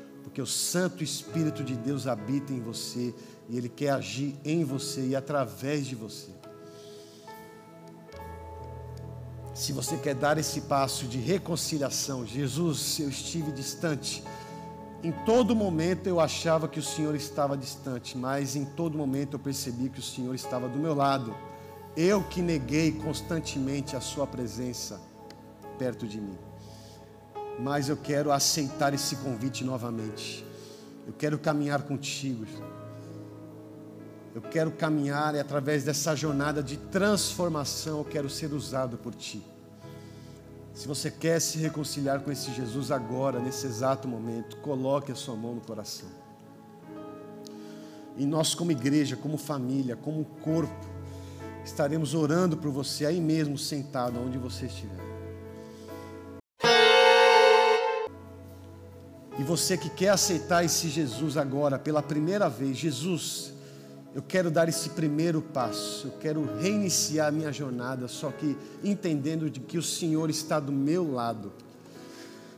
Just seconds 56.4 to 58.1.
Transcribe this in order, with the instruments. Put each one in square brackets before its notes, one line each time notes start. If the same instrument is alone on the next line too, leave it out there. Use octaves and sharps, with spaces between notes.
[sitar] A#3 [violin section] A4 C5 [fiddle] F#5 A#5